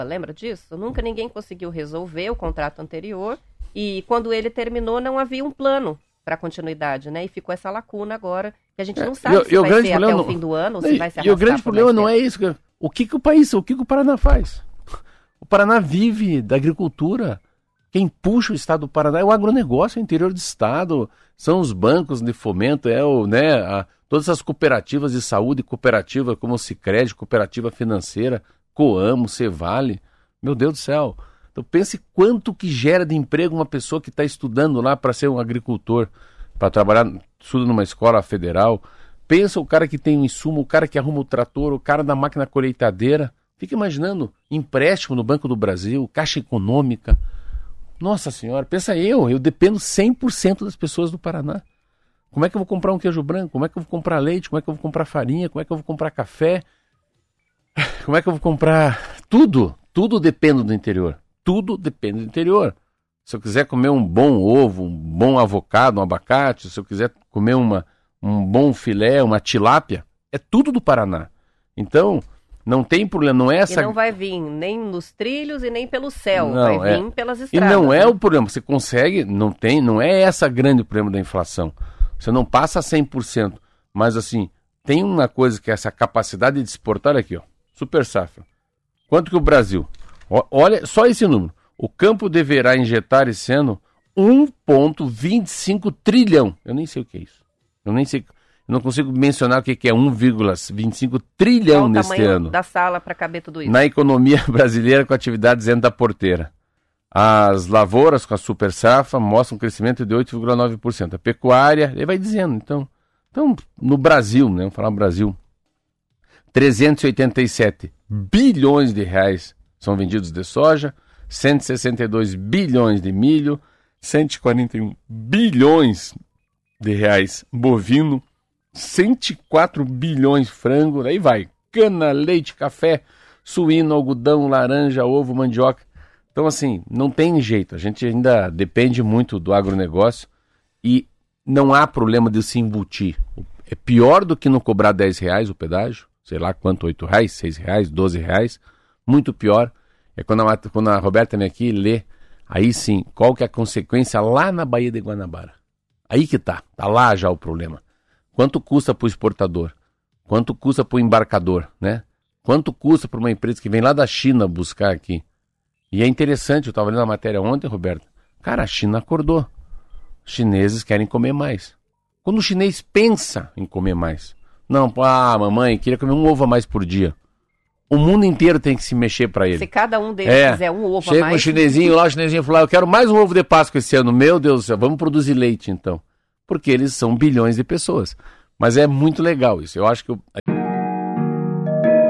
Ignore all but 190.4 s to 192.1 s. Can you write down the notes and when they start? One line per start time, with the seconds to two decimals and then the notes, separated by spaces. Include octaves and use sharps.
190.48 F#3 A#3 D#4 G#4
190.57 F#5
190.65 G#5
190.74 F#5
191.17 D#3 F#3 A#3
191.66 D#5
191.84 A#3 E4 G#4 B4 D#5